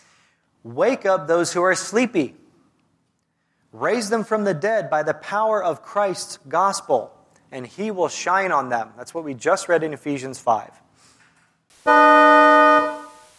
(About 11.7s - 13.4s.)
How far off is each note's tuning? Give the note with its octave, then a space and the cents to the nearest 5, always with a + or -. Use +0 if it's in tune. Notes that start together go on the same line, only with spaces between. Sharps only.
D4 +0 B4 +0 D#5 -15